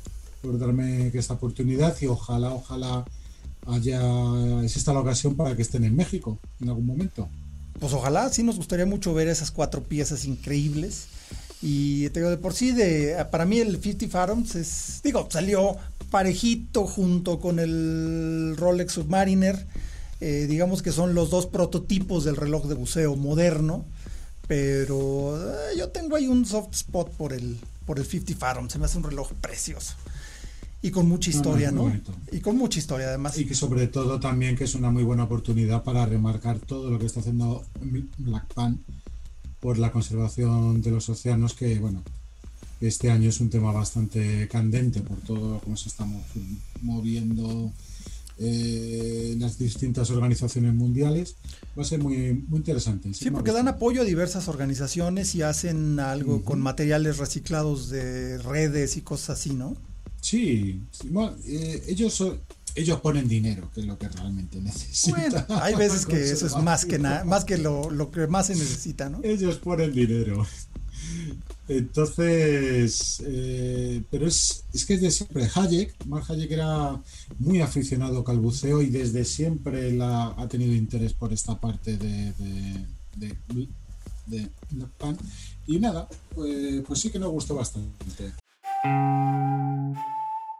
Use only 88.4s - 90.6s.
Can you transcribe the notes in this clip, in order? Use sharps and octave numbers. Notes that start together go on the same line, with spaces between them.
G5
C#3
A5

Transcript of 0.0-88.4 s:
por darme esta oportunidad y ojalá, ojalá haya exista la ocasión para que estén en México en algún momento. Pues ojalá, sí nos gustaría mucho ver esas cuatro piezas increíbles. Y te digo, de por sí, de, para mí el 50 Fathoms es, digo, salió parejito junto con el Rolex Submariner. Eh, digamos que son los dos prototipos del reloj de buceo moderno, pero eh, yo tengo ahí un soft spot por el, por el 50 Fathom, se me hace un reloj precioso. Y con mucha historia, ¿no? Y con mucha historia además. Y que sobre todo también que es una muy buena oportunidad para remarcar todo lo que está haciendo Black Pan por la conservación de los océanos, que bueno, este año es un tema bastante candente por todo cómo se está moviendo eh, las distintas organizaciones mundiales. Va a ser muy, muy interesante. Sí, porque dan apoyo a diversas organizaciones y hacen algo con materiales reciclados de redes y cosas así, ¿no? Sí, eh, ellos ellos ponen dinero, que es lo que realmente necesitan. Bueno, hay veces que eso es más que nada, más que lo, lo, que más se necesita, ¿no? Ellos ponen dinero. Entonces, eh, pero es, es que es de siempre. Hayek, Mark Hayek era muy aficionado al buceo y desde siempre la, ha tenido interés por esta parte de, de, de, Pan. Y nada, pues, pues, sí que nos gustó bastante.